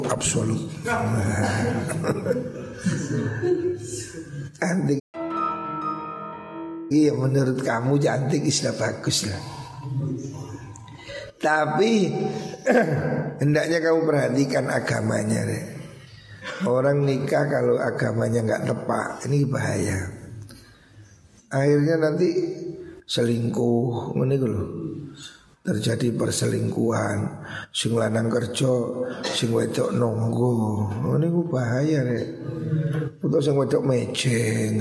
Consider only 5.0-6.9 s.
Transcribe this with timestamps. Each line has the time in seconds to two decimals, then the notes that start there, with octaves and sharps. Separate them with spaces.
5.14 E2 E5
5.30 E1 E6
5.37 D#6
5.48 E1
5.64 D#3
5.81 E1 D#6
5.98 E1
6.16 E1
6.32 E1
6.50 E3